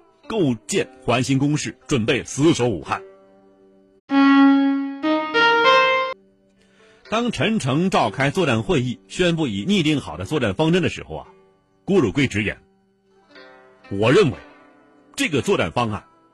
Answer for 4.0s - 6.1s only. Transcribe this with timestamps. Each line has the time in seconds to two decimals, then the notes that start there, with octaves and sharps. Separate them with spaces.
4.11 C#4
5.03 D#4
5.34 A#4
5.65 C5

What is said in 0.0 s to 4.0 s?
构建环形工事，准备死守武汉。